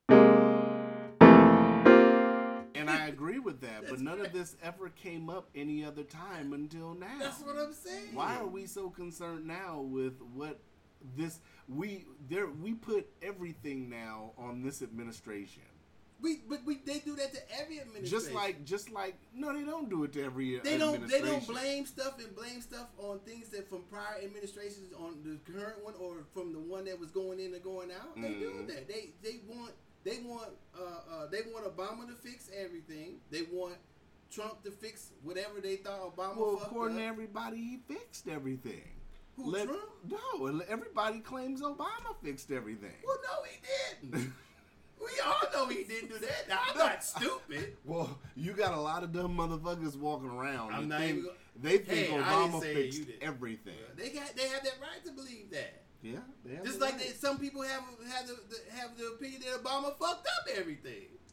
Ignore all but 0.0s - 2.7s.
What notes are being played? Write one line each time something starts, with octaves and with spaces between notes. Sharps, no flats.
C3 G#3 A#3
F2 C3 E3 A3 A#3
A#3 C4 F4 G4